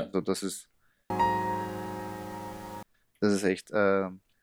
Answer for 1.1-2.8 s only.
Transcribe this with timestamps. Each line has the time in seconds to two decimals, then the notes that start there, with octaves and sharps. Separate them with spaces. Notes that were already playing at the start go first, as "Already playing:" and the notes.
Already playing: G#2 F#3 C4 G#5
1.20 A#5